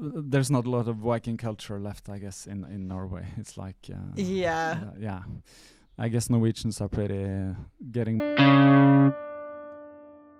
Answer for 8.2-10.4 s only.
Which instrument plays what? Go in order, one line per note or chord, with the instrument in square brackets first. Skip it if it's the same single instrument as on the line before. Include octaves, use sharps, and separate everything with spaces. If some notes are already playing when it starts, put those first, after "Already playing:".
Already playing: [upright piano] D4
[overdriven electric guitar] C#3